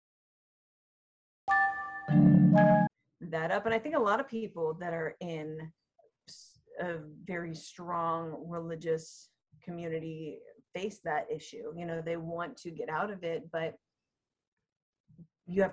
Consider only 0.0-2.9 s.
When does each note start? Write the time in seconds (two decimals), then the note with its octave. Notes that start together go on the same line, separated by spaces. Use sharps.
1.48 G5 D6 A6
2.08 D3 F3 F#3 A3 D4
2.53 D#5 G#5 G#6